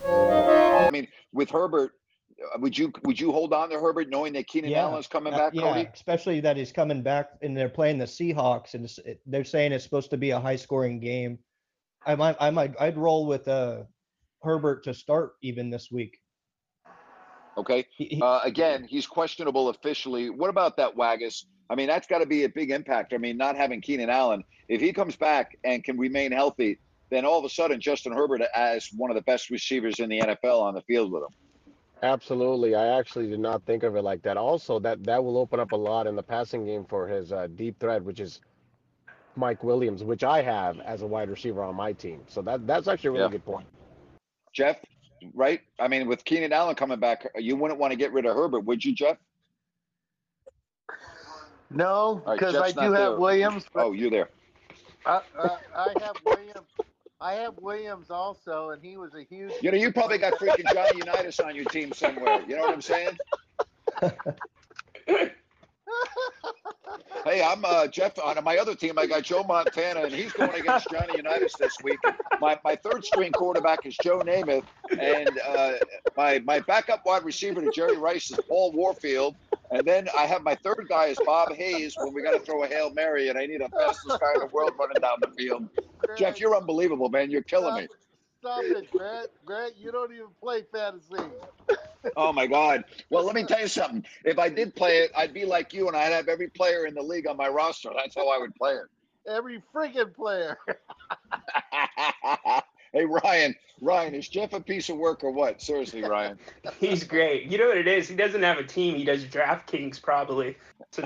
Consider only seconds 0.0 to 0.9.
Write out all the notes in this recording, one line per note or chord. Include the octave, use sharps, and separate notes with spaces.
G2 F3 C#5
F#2 D#4 D#5 F5
D#4 F4 C#5 D#5 E5
D2 F3 F#3 C#5 G#5 A5